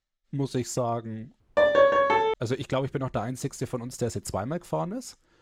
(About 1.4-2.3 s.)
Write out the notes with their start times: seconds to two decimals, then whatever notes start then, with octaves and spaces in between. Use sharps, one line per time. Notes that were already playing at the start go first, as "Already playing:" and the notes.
1.57 D5
1.75 C#5
1.92 C#5
2.10 A4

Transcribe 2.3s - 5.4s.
Also ich glaube, ich bin auch der Einzige von uns, der sie zweimal gefahren ist.